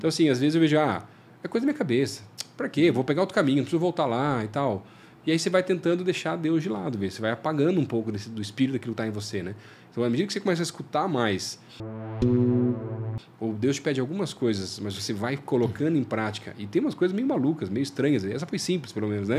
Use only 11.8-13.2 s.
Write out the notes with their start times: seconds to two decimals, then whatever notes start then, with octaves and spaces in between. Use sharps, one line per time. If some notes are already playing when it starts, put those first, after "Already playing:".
Already playing: A2
12.22 B2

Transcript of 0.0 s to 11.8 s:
Então, assim, às vezes eu vejo, ah, é coisa da minha cabeça. Para quê? Vou pegar outro caminho, não preciso voltar lá e tal. E aí você vai tentando deixar Deus de lado, você vai apagando um pouco desse, do espírito daquilo que está em você, né? Então, à medida que você começa a escutar mais,